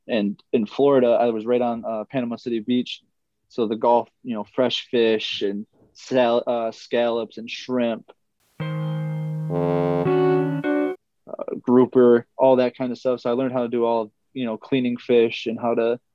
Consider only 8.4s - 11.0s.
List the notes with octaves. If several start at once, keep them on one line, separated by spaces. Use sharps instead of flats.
D#3 C5
F2
D#3 C#4 D4 F#4
D4 F#4 C5